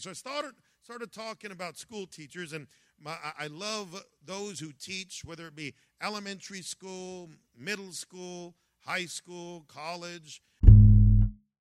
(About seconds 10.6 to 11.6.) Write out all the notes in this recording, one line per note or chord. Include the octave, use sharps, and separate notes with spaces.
F1 G#2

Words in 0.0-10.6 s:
So I started, started talking about school teachers, and my, I love those who teach, whether it be elementary school, middle school, high school, college.